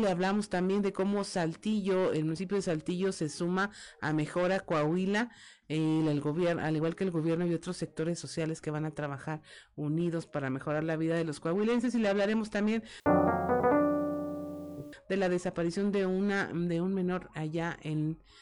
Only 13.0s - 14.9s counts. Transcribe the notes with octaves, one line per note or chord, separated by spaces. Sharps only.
F2 D#3 F#3 D4
A#3
B3
B3
D4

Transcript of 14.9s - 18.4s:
de la desaparición de una de un menor allá en